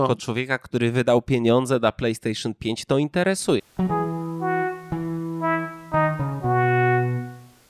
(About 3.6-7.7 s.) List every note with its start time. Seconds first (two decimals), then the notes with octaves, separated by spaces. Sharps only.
3.79 F#3
3.90 E3 G#4
4.41 F#4
4.92 E3
5.42 E4
5.93 D#3 D#4
6.19 C#3
6.44 B2 F#4